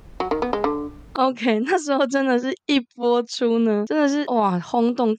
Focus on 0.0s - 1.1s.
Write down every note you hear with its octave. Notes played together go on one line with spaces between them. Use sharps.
F#3
D#3
B3
G#3
D3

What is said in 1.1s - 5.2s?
OK，那时候真的是一播出呢，真的是哇，轰动。